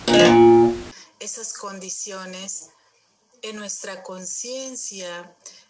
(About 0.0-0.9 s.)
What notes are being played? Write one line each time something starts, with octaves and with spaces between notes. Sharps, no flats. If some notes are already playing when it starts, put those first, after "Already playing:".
A#2
G#3
F3
A#2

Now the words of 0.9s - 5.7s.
esas condiciones en nuestra conciencia